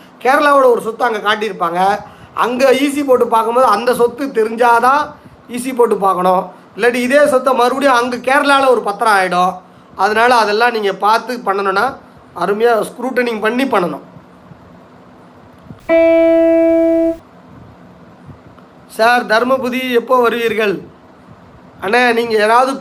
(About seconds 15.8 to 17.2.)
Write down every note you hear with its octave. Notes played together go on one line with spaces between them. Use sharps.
E4